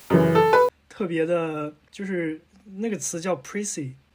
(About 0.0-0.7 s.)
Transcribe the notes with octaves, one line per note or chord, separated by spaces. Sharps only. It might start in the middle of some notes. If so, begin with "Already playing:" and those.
F#2 C#3 E3
A4
B4